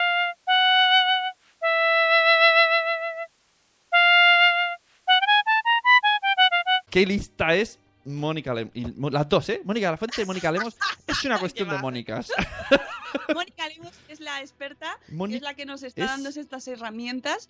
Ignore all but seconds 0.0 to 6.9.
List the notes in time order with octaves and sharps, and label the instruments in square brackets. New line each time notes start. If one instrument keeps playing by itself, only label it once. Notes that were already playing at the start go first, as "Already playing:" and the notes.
Already playing: [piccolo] F5
F#5
E5
F5
F#5
G5
G#5
A5
A#5
B5
G#5
G5
F#5
F5
F#5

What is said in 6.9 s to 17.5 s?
¿Qué lista es Mónica Lemos? Las dos, ¿eh? Mónica La Fuente y Mónica Lemos. Es una cuestión de. Mónicas. Mónica Lemos es la experta, Mónica es la que nos está es- dando estas herramientas.